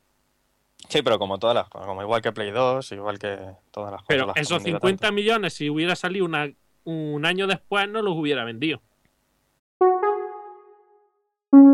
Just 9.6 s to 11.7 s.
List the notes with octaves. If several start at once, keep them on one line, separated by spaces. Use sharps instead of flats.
F#4
G#4
C#4